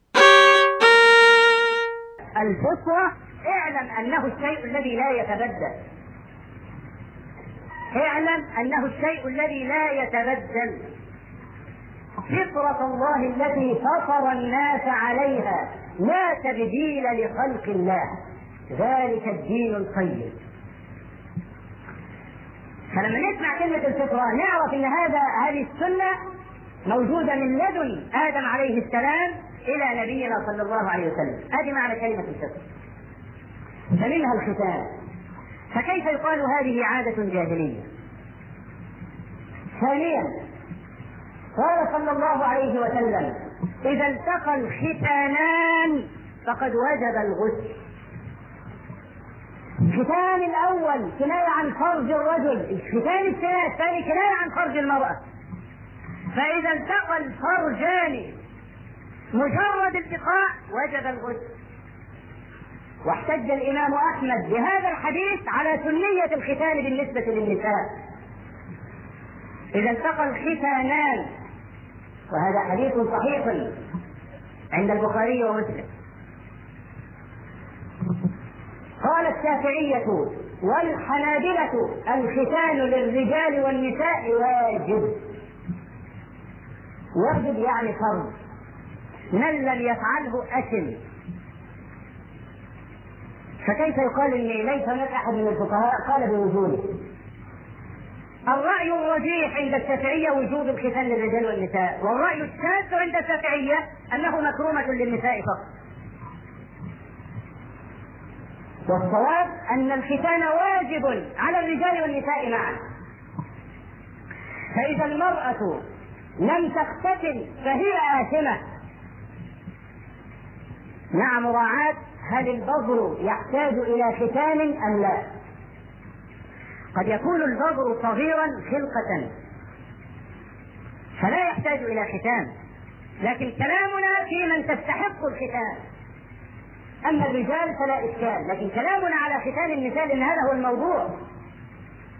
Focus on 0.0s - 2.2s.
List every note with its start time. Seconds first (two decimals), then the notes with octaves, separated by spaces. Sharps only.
0.15 G4 C#5
0.81 A#4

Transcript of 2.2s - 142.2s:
الفطرة اعلم أنه الشيء الذي لا يتبدل. اعلم أنه الشيء الذي لا يتبدل. فطرة الله التي فطر الناس عليها لا تبديل لخلق الله. ذلك الدين القيم. فلما نسمع كلمة الفطرة نعرف إن هذا هذه السنة موجودة من لدن آدم عليه السلام إلى نبينا صلى الله عليه وسلم. هذه معنى كلمة الفطرة. فمنها الختان. فكيف يقال هذه عادة جاهلية؟ ثانيا قال صلى الله عليه وسلم إذا التقى الختانان فقد وجب الغسل. الختان الأول كناية عن فرج الرجل الختان الثاني كناية عن فرج المرأة. فإذا التقى الفرجان مجرد التقاء وجب الغسل. واحتج الإمام أحمد بهذا الحديث على سنية الختان بالنسبة للنساء. إذا التقى الختانان وهذا حديث صحيح عند البخاري ومسلم. قال الشافعية والحنابلة الختان للرجال والنساء واجب. واجب يعني فرض. من لم يفعله أثم فكيف يقال ان ليس هناك أحد من الفقهاء قال بوجوده الرأي الرجيح عند الشافعية وجوب الختان للرجال والنساء، والرأي الشاذ عند الشافعية أنه مكرومة للنساء فقط. والصواب أن الختان واجب على الرجال والنساء معا. فإذا المرأة لم تختتن فهي آثمة مع مراعاة هل البذر يحتاج إلى ختان أم لا؟ قد يكون البذر صغيرا خلقة. فلا يحتاج إلى ختان. لكن كلامنا في من تستحق الختان. أما الرجال فلا إشكال. لكن كلامنا على ختان النساء إن هذا هو الموضوع.